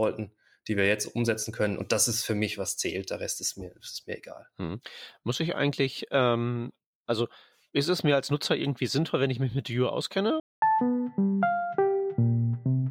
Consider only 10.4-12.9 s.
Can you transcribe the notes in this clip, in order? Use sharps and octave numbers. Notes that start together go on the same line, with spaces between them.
A5
B3
G3
F5
G4
A#2
C3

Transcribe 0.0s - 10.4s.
wollten die wir jetzt umsetzen können. Und das ist für mich, was zählt. Der Rest ist mir, ist mir egal. Hm. Muss ich eigentlich, ähm, also ist es mir als Nutzer irgendwie sinnvoll, wenn ich mich mit Vue auskenne?